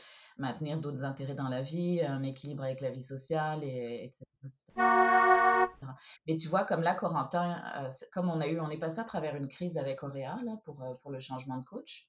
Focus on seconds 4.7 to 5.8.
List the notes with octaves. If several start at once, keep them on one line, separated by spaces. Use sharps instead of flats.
A#3 F#4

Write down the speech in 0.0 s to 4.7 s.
maintenir d'autres intérêts dans la vie, un équilibre avec la vie sociale, et, etc.,